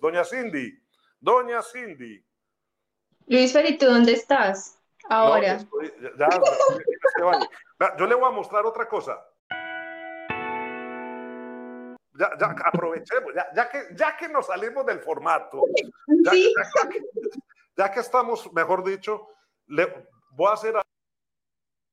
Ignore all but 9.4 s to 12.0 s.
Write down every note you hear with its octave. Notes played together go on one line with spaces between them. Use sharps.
E4 F#5
B3 E4 F#4 A4 A5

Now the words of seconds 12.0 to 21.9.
Ya, ya aprovechemos, ya, que, ya que nos salimos del formato, ya, Sí. que, ya que estamos, mejor dicho, le voy a hacer